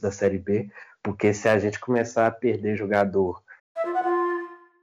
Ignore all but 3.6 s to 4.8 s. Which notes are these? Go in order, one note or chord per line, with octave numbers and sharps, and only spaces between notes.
E5
F4
F#5
F4